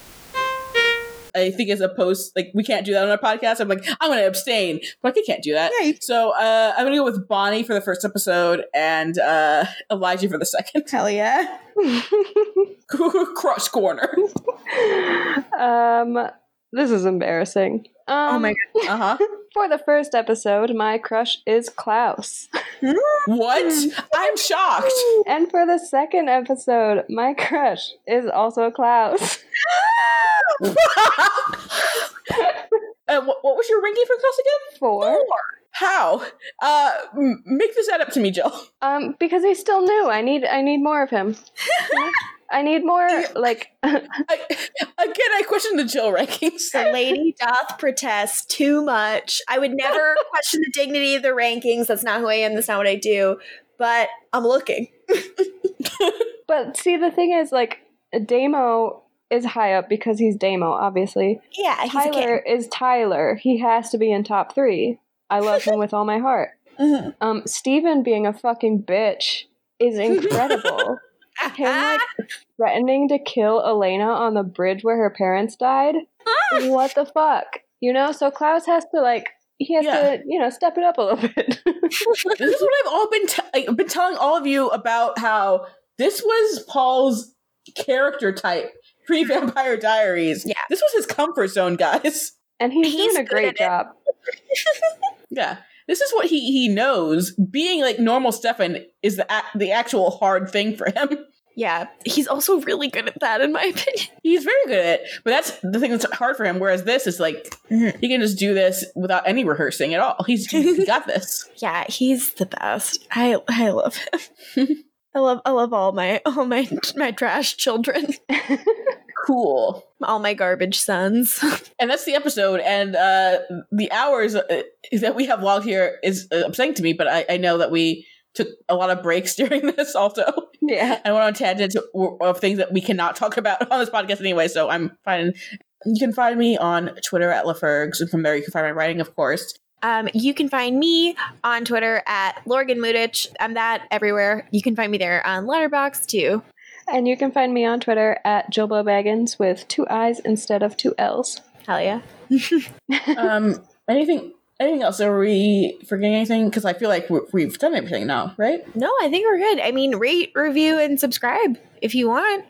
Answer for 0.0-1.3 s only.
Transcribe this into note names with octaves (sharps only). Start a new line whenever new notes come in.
C5
A#4